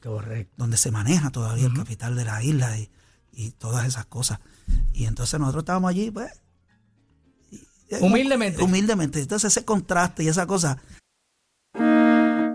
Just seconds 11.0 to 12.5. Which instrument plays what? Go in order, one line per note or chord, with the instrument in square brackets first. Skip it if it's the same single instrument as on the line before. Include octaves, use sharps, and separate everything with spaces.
[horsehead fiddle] A#3 D#4